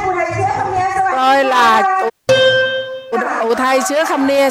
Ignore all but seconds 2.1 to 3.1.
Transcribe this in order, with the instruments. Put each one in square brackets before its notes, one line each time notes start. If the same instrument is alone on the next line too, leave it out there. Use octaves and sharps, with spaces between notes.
[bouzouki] C5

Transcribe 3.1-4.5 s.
ụ thay sứa khâm nia.